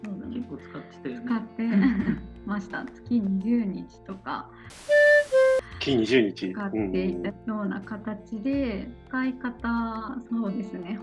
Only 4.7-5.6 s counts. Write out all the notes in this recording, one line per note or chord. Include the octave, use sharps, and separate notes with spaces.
D5
C5